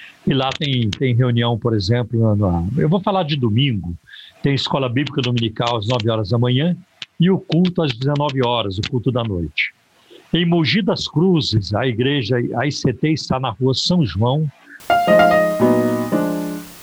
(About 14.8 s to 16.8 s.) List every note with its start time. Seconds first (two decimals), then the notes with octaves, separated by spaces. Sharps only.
14.90 F5
15.07 F3 G#3 D#4 D#5
15.19 F5
15.31 D#5
15.59 A#2 F#3 B3 D#4
16.12 F3 G#3 D4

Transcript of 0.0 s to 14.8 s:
E lá tem, tem reunião, por exemplo, eu vou falar de domingo, tem escola bíblica dominical às 9 horas da manhã e o culto às 19 horas, o culto da noite. Em Mogi das Cruzes, a igreja, a ICT está na rua São João,